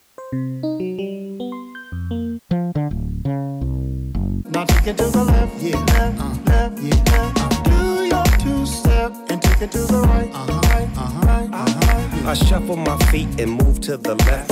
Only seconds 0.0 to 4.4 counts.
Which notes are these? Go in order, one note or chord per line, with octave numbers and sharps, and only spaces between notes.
C5
C3
D#4
F#3
G3
B3
C6
G6
F2
A#3
F3
D3
D1
C#3
C2
F#1